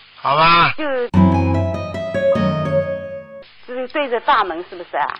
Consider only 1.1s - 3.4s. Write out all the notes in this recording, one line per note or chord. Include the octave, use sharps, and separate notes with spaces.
F#2 E3 C4 E4 A5
G#5
E5
D#5
E5
C#5
F#2 D#3 A3 D#5
C#5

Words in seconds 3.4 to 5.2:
就是对着大门，是不是啊？